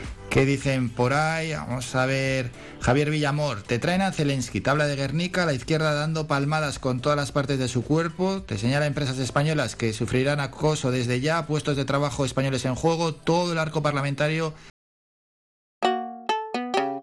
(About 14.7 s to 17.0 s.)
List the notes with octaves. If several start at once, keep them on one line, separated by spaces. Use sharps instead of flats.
A#3 F#4
A4
B3
C#3 G4